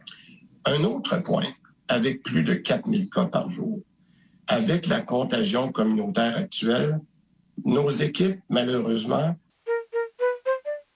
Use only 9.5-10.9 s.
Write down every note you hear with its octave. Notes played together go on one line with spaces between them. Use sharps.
A#4
A#4
B4
C5
D5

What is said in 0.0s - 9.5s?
Un autre point, avec plus de 4000 cas par jour, avec la contagion communautaire actuelle, nos équipes, malheureusement,